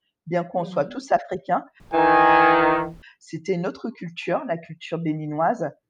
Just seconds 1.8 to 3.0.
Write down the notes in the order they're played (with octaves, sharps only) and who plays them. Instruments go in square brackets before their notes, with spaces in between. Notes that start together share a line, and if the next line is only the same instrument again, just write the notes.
[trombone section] D#3 [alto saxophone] E3 [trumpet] G#5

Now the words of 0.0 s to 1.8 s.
bien qu'on soit mmh tous africains.